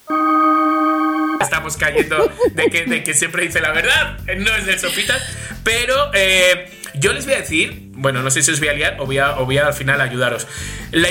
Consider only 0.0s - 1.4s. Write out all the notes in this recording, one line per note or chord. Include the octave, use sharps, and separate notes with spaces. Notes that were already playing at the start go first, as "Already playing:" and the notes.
D#4 D#5 G5 C#6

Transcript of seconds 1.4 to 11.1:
estamos cayendo de que, de que siempre dice la verdad. No es de sopitas. Pero eh, yo les voy a decir, bueno, no sé si os voy a liar o voy a, o voy a al final ayudaros. La